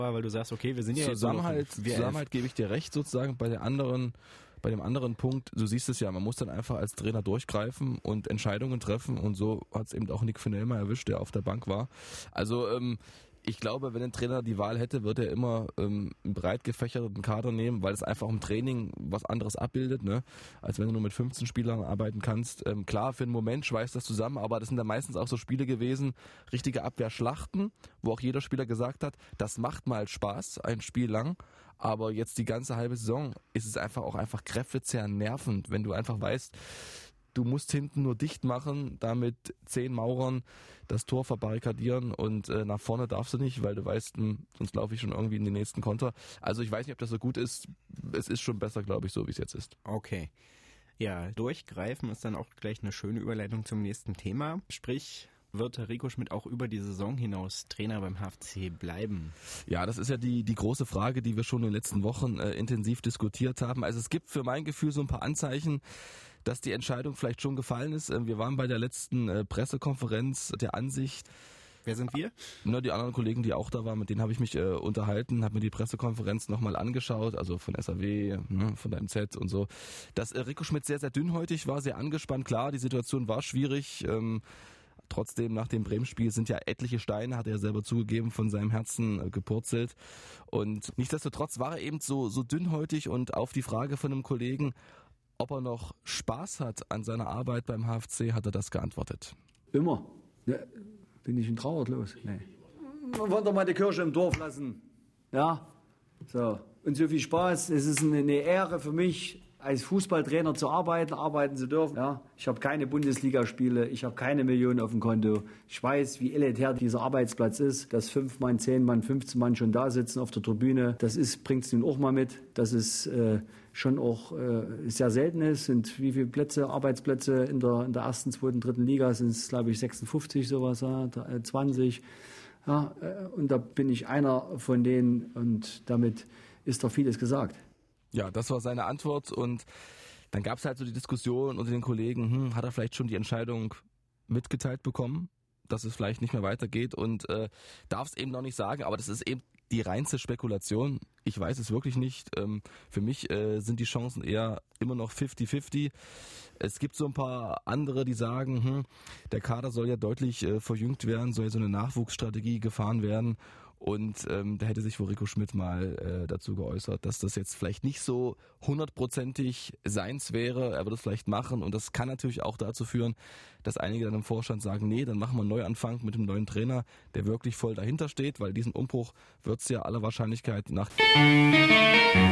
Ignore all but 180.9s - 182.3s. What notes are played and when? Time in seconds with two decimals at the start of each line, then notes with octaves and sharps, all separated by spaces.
181.00 A4
181.15 D3
181.53 D#4
181.70 A3
181.94 A#4
182.15 F#2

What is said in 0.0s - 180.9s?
war, weil du sagst, okay, wir sind ja ja. jetzt Zusammenhalt, wir elf. Zusammenhalt gebe ich dir recht sozusagen bei der anderen bei dem anderen Punkt, du siehst es ja, man muss dann einfach als Trainer durchgreifen und Entscheidungen treffen und so hat es eben auch Nick Fennell mal erwischt, der auf der Bank war. Also ähm, ich glaube, wenn ein Trainer die Wahl hätte, würde er immer ähm, einen breit gefächerten Kader nehmen, weil es einfach im Training was anderes abbildet, ne? als wenn du nur mit 15 Spielern arbeiten kannst. Ähm, klar, für einen Moment schweißt das zusammen, aber das sind dann meistens auch so Spiele gewesen, richtige Abwehrschlachten, wo auch jeder Spieler gesagt hat, das macht mal Spaß, ein Spiel lang, aber jetzt die ganze halbe Saison ist es einfach auch einfach kräftezehrend nervend, wenn du einfach weißt, du musst hinten nur dicht machen, damit zehn Maurern das Tor verbarrikadieren und äh, nach vorne darfst du nicht, weil du weißt, hm, sonst laufe ich schon irgendwie in den nächsten Konter. Also ich weiß nicht, ob das so gut ist. Es ist schon besser, glaube ich, so wie es jetzt ist. Okay. Ja, durchgreifen ist dann auch gleich eine schöne Überleitung zum nächsten Thema. Sprich, wird Rico Schmidt auch über die Saison hinaus Trainer beim HFC bleiben? Ja, das ist ja die, die große Frage, die wir schon in den letzten Wochen äh, intensiv diskutiert haben. Also es gibt für mein Gefühl so ein paar Anzeichen, dass die Entscheidung vielleicht schon gefallen ist. Ähm, wir waren bei der letzten äh, Pressekonferenz der Ansicht, Wer sind wir? Na, die anderen Kollegen, die auch da waren, mit denen habe ich mich äh, unterhalten, habe mir die Pressekonferenz nochmal angeschaut, also von SAW, ne, von der MZ und so. Dass äh, Rico Schmidt sehr, sehr dünnhäutig war, sehr angespannt. Klar, die Situation war schwierig. Ähm, trotzdem nach dem Bremen-Spiel sind ja etliche Steine, hat er selber zugegeben, von seinem Herzen äh, gepurzelt. Und nichtsdestotrotz war er eben so, so dünnhäutig und auf die Frage von einem Kollegen, ob er noch Spaß hat an seiner Arbeit beim HFC, hat er das geantwortet. Immer. Ja, bin ich in Trauer los? Nee. Wollte doch mal die Kirche im Dorf lassen. Ja. So. Und so viel Spaß. Es ist eine Ehre für mich, als Fußballtrainer zu arbeiten, arbeiten zu dürfen. Ja, ich habe keine Bundesligaspiele, ich habe keine Millionen auf dem Konto. Ich weiß, wie elitär dieser Arbeitsplatz ist, dass fünf Mann, zehn Mann, 15 Mann schon da sitzen auf der Tribüne. Das ist, bringt's nun auch mal mit, dass es äh, schon auch äh, sehr selten ist. Sind wie viele Plätze, Arbeitsplätze in der, in der ersten, zweiten, dritten Liga sind es, glaube ich, 56 sowas, ja, 20. Ja, äh, und da bin ich einer von denen und damit ist doch vieles gesagt. Ja, das war seine Antwort und dann gab es halt so die Diskussion unter den Kollegen, hm, hat er vielleicht schon die Entscheidung mitgeteilt bekommen, dass es vielleicht nicht mehr weitergeht und äh, darf es eben noch nicht sagen, aber das ist eben die reinste Spekulation. Ich weiß es wirklich nicht. Ähm, für mich äh, sind die Chancen eher immer noch 50-50. Es gibt so ein paar andere, die sagen, hm, der Kader soll ja deutlich äh, verjüngt werden, soll ja so eine Nachwuchsstrategie gefahren werden und ähm, da hätte sich wohl Rico Schmidt mal äh, dazu geäußert, dass das jetzt vielleicht nicht so hundertprozentig seins wäre. Er würde es vielleicht machen und das kann natürlich auch dazu führen, dass einige dann im Vorstand sagen, nee, dann machen wir einen Neuanfang mit dem neuen Trainer, der wirklich voll dahinter steht, weil diesen Umbruch wird es ja aller Wahrscheinlichkeit nach